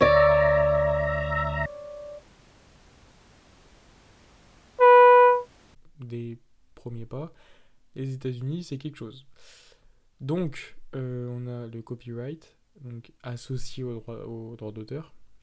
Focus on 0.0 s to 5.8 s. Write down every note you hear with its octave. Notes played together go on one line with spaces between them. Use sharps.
D2 C#5 D5 E5 A#5
B4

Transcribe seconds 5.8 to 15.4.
des premiers pas, les États-Unis, c'est quelque chose. Donc, on a le copyright, donc associé au droit, au droit d'auteur,